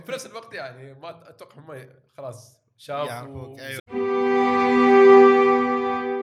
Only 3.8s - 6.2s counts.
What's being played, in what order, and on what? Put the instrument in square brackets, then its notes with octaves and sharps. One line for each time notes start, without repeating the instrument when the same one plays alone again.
[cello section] B3 G4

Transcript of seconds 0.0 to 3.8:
في نفس الوقت يعني ما أتوقع هم خلاص شافوا أيوة.